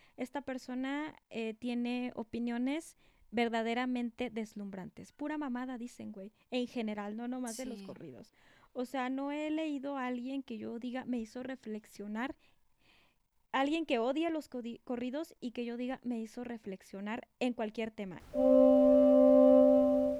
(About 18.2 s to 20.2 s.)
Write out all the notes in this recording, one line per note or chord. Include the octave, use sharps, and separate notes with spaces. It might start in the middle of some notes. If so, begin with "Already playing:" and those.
C4 C5 D5